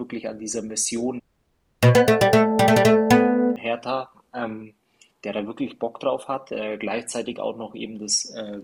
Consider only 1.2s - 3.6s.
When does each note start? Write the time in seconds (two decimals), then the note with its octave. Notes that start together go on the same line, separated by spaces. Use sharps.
1.83 B2
1.95 B3
2.08 A3
2.21 G3
2.33 A3
2.59 G3
2.68 A3
2.76 G3
2.85 A3
3.10 B3